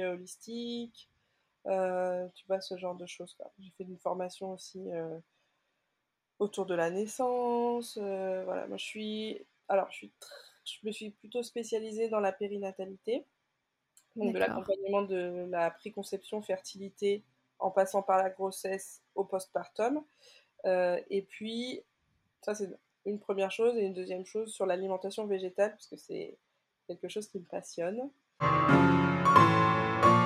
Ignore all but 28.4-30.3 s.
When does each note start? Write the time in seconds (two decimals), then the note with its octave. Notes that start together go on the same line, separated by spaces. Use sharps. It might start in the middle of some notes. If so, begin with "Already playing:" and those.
Already playing: E2 C3 D#3 C6 C#6
28.69 F#2 C#3 F3
29.25 C#6
29.36 A2 E3 C6
30.03 A#2 F3 C#6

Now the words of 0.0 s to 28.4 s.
holistique, tu vois, ce genre de choses. J'ai fait une formation aussi autour de la naissance. Euh, voilà, moi je suis, alors je suis, je me suis plutôt spécialisée dans la périnatalité, donc de l'accompagnement de la préconception, fertilité, en passant par la grossesse au postpartum. Euh, et puis, ça c'est une première chose, et une deuxième chose sur l'alimentation végétale, parce que c'est quelque chose qui me passionne.